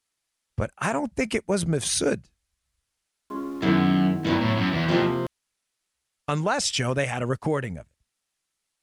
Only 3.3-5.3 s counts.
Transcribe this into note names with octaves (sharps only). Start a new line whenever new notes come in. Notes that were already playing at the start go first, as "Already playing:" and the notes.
Already playing: G#3 C#4 F4
F#2 D#3 G#3 B3 E4
G2 F#3 B3 E4
A2
F#2
E2
F2 C3 F3 A#3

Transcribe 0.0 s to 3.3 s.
But I don't think it was Mifsud.